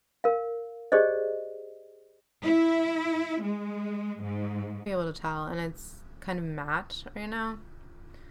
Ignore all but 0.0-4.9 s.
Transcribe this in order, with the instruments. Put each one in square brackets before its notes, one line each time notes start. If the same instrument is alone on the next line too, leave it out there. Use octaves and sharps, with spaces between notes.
[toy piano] A#4 F5
G4 G#4 C5 D5 D#5
[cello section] E4
G#3
G#2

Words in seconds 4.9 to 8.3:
be able to tell, and it's kind of matte right now.